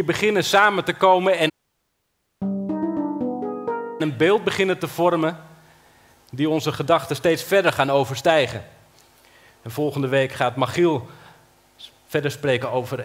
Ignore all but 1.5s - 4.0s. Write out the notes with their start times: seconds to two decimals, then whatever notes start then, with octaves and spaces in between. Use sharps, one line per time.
2.42 G3
2.69 D#4
2.82 E4
2.97 D4
3.21 B3
3.42 G#4
3.68 A#4